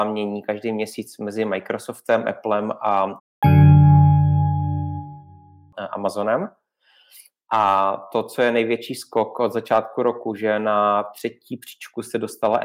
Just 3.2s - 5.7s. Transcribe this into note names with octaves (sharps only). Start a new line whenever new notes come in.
F#2 D3 G#5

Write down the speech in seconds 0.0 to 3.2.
mění každý měsíc mezi Microsoftem, Applem a